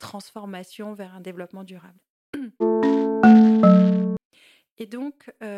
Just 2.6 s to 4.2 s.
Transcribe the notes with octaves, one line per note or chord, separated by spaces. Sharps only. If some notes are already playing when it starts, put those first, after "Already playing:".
Already playing: A3 F4
C#4
A3
F#3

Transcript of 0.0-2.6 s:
transformation vers un développement durable.